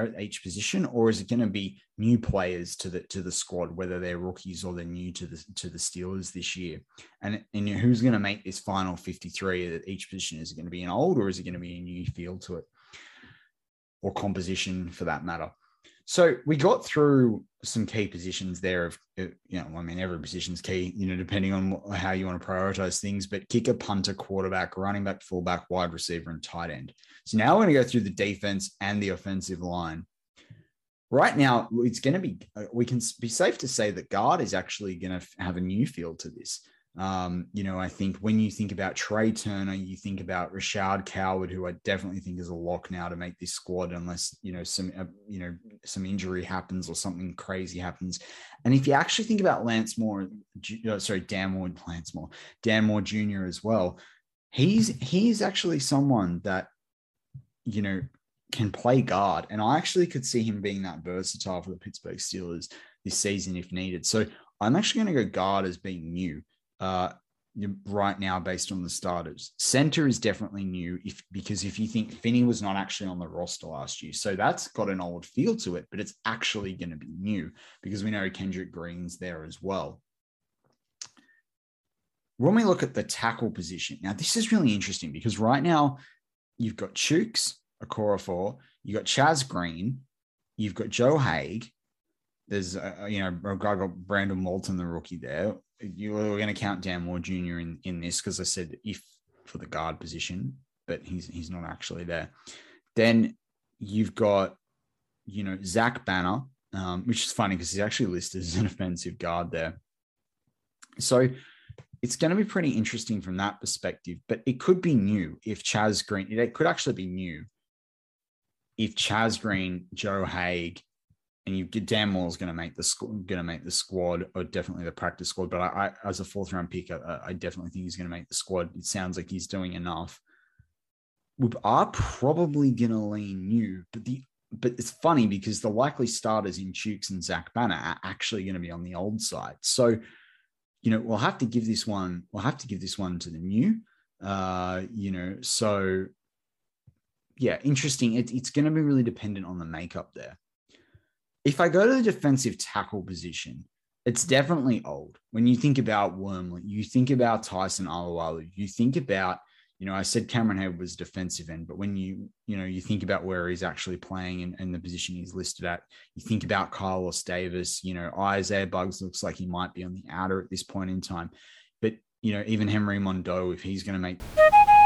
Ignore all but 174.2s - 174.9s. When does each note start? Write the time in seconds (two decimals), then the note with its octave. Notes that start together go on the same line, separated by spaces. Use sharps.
174.37 D#5
174.52 G#5
174.67 G#5